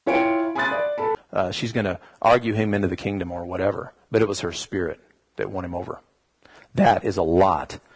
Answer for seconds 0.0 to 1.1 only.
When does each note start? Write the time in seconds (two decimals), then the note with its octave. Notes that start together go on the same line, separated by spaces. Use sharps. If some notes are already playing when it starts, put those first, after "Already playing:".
0.06 E4 F4 C#5 G5 G#5 D7
0.55 G#5 B5 C6 D#6 F#6 A6
0.71 D5
0.98 A4 A5 B5